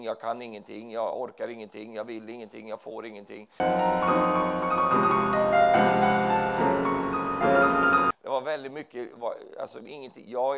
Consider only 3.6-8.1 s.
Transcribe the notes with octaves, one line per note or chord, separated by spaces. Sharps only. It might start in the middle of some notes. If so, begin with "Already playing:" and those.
Already playing: F#2 F3 C4 D#4 F#5
A#5
C#6
F#2 F3 C4 D#4 D#6
C#6
C#6
D#6
C#6
C#2 C3 F3 C4 D#6
D#6
C#6
D#5
F5
C#2 C3 F3 C4 F#5
F#5
A5
F#1 F2 C#3 A3 C#4 A#5
C#6
D#6
F#1 F2 C#3 A3 C#4 F5
F6
D#6
F6
D#6